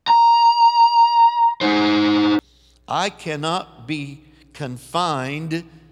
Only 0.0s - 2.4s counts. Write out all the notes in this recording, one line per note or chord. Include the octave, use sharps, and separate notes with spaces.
A#5
D#4 C5